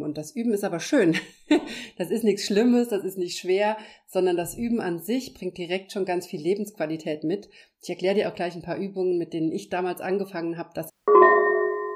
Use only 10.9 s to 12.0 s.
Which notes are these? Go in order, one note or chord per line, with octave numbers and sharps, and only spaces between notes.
G#4
F#4
E5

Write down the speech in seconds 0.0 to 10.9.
Und das Üben ist aber schön. Das ist nichts Schlimmes, das ist nicht schwer, sondern das Üben an sich bringt direkt schon ganz viel Lebensqualität mit. Ich erkläre dir auch gleich ein paar Übungen, mit denen ich damals angefangen habe, das